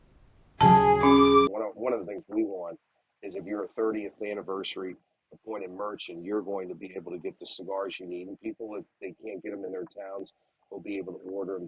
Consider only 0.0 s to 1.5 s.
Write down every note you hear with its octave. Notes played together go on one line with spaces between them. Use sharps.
D#1 C#3 F#3 G#4 G#5 A5
C#4 G#4 D6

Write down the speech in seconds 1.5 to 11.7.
one of, one of the things we want is if you're a 30th anniversary appointed merchant, you're going to be able to get the cigars you need. And people, if they can't get them in their towns, will be able to order them